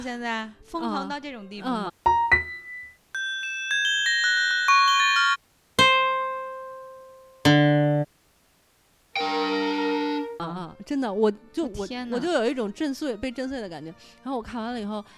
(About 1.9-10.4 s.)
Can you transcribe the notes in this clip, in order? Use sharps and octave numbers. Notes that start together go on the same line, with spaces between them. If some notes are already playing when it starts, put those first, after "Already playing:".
A#5
B6
G6
E7
G#6
G7
A#6
F#6
G6
F#6
C#6
G7
A6
F6
C5
D3
D4 A#4 G5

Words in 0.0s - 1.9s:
现在 疯狂啊到这种地步啊吗？